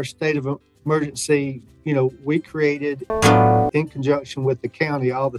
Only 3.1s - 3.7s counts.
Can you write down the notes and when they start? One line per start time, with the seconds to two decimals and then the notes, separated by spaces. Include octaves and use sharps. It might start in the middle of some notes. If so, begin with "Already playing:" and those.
Already playing: A3
3.22 A2 F#3 B3 D4 F4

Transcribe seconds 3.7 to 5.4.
in conjunction with the county, all the